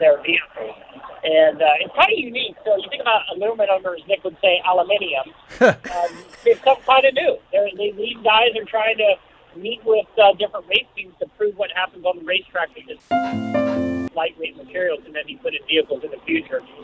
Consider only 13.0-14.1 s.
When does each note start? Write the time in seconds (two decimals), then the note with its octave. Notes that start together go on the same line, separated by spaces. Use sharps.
13.11 C4 F5
13.33 A2
13.54 C4 D5
13.76 F2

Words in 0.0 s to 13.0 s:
their vehicles, and uh, it's kind of unique. So you think about aluminum, or as Nick would say, aluminium. um, it's something kind of new. They're, they, these guys are trying to meet with uh, different race teams to prove what happens on the racetrack with this